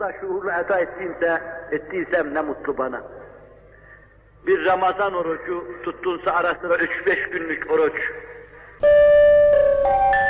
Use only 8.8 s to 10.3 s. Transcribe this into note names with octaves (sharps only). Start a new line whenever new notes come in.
D5
C#5
G5
A6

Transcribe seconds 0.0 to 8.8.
da şuurlu eda ettiğimse, ettiysem ne mutlu bana. Bir Ramazan orucu tuttuğunsa ara üç beş günlük oruç.